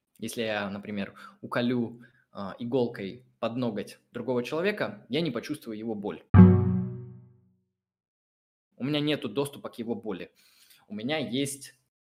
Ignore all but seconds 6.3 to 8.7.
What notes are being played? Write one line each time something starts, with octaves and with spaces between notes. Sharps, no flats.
G2 B2 F#3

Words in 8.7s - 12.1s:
У меня нет доступа к его боли. У меня есть